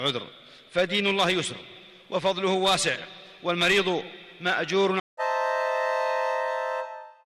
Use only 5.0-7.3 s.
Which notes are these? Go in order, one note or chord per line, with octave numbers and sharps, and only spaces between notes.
C5 D#5 E5 A5 A#5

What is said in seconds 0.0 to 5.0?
العذر. فدين الله يسر وفضله واسع والمريض مأجور